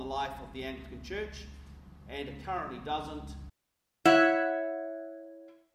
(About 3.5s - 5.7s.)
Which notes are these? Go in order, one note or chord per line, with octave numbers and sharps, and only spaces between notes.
E4 C#5 E5 F#5